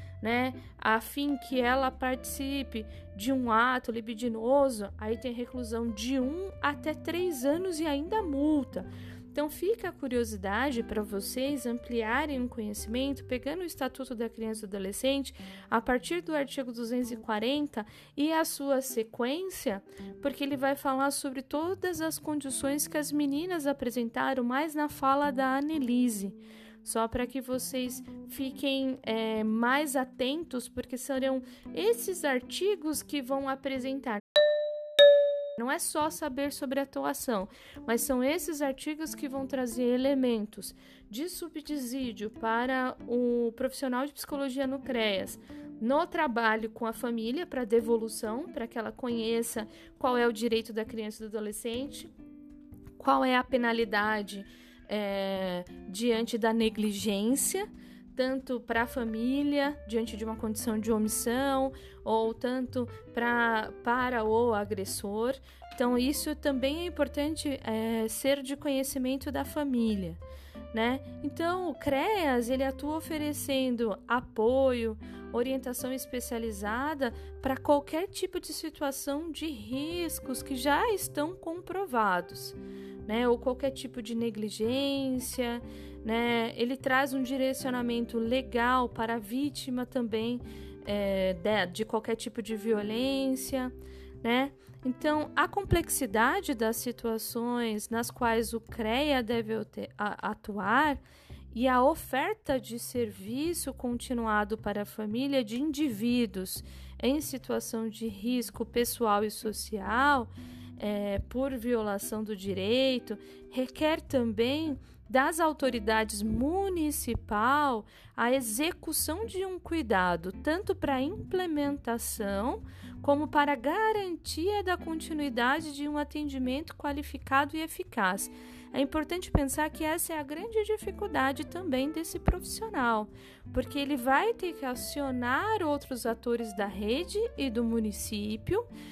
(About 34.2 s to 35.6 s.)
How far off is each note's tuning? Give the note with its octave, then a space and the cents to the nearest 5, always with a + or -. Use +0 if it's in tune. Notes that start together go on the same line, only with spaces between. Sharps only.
D5 +25
D5 -40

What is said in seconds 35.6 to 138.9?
Não é só saber sobre atuação, mas são esses artigos que vão trazer elementos de subsídio para o profissional de psicologia no CREAS, no trabalho com a família, para devolução, para que ela conheça qual é o direito da criança e do adolescente, qual é a penalidade é, diante da negligência tanto para a família diante de uma condição de omissão ou tanto pra, para o agressor. Então isso também é importante é, ser de conhecimento da família, né? Então o CREAS ele atua oferecendo apoio, orientação especializada para qualquer tipo de situação de riscos que já estão comprovados né, ou qualquer tipo de negligência, né, ele traz um direcionamento legal para a vítima também é, de, de qualquer tipo de violência, né? Então, a complexidade das situações nas quais o CREA deve atuar e a oferta de serviço continuado para a família de indivíduos em situação de risco pessoal e social é, por violação do direito, requer também das autoridades municipal a execução de um cuidado, tanto para a implementação como para a garantia da continuidade de um atendimento qualificado e eficaz. É importante pensar que essa é a grande dificuldade também desse profissional, porque ele vai ter que acionar outros atores da rede e do município